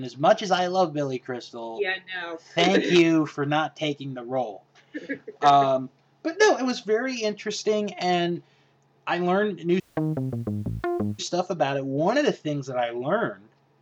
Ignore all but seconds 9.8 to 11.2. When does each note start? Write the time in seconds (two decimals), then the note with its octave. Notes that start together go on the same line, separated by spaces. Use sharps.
9.97 D#3
10.17 C3
10.33 A#2
10.47 G#2
10.66 A1
10.84 F4
11.00 G#2